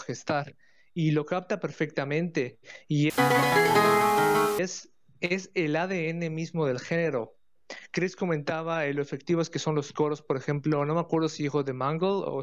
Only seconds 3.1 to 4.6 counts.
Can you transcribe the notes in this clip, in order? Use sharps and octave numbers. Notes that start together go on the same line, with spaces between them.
C#3 B3 B4
B3 B4
C#3 C#5
B3 B4
E3 G#4
B2 A4
G#3 G#4
A3
A3
D#3
A3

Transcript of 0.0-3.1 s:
a gestar. Y lo capta perfectamente. Y